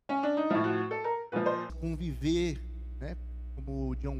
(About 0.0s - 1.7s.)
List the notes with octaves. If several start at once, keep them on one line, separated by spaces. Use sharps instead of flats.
C#4
D4
D#4
A2 F3 E4
F#4
A4
A#4
A#2 F3 B4
C5